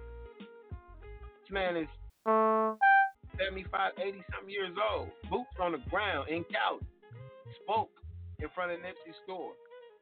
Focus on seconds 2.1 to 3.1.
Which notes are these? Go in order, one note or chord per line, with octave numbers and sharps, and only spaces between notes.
A3
G5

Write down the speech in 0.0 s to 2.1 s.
This man is